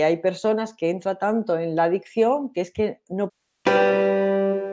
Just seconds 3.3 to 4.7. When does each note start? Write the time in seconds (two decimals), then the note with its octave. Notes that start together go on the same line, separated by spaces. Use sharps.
3.67 G3 B4